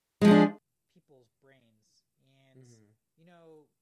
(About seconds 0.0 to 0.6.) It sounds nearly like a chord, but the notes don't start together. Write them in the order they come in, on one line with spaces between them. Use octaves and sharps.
G#3 F3 G#4 D4